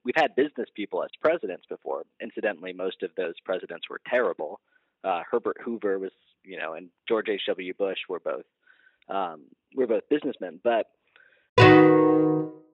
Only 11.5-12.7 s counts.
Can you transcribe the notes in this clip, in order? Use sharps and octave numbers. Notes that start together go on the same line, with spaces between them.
D#3 F#4 B4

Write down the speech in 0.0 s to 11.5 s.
We've had business people as presidents before. Incidentally, most of those presidents were terrible. Uh, Herbert Hoover was, you know, and George H. W. Bush were both um, were both businessmen. But